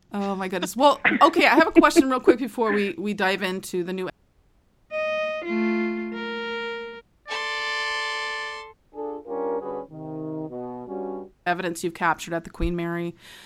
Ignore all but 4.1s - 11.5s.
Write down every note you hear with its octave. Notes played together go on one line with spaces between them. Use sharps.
D#5
A3 F4
A#4
A4 D5 C6
D4 F4 G#4 A4
G3 C#4 D4 F4 G4 A#4
D3 G3 C#4 F#4 G#4 B4
C3 D#3
B2
G2 G3 C#4 F#4